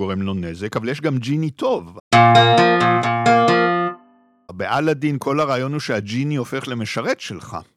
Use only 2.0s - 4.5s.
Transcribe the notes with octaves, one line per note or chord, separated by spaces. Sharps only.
A#2
A#3
F3
A#2
A#2
A#3
F3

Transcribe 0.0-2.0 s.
גורם לו נזק, אבל יש גם ג'יני טוב.